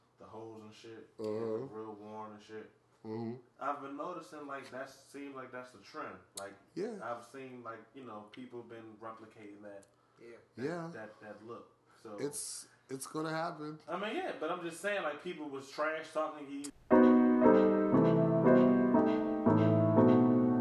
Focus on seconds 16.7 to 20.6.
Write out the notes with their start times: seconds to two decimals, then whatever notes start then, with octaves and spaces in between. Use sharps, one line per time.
16.91 B3 D#4 F#4 C5 D#5
17.41 G3 D#4 A4 C5 D#5
17.92 C3 E3 A3
18.43 G3 B3 F#4 C5 D#5
18.94 A3 D#4 G4 D#5
19.46 A2 E3 A3 D#4 A4
19.96 B2 A3 C4 D#4 F#4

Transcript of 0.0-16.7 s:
the holes and shit, It Uh-huh. looked real worn and shit. Hmm I've been noticing like that seems like that's the trend. Like Yeah. I've seen like you know people been replicating that Yeah. that, Yeah. that that look. So It's it's gonna happen. I mean, yeah, but I'm just saying, like, people was trash talking Yeezy.